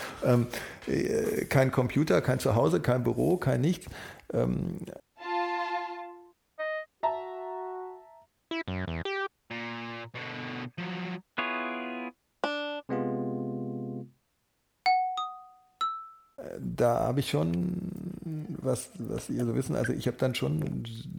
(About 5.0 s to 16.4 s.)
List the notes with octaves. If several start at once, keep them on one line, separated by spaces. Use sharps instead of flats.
F4 A5
D#5
F#4 E5 A5 A#5
E4
F#2
E2
G4
A#2
B2 D3
F3 F#3
B3 E4 F4 G#4 C#5
D4
C3 G#3 B3 F4
F#5
D#6
E6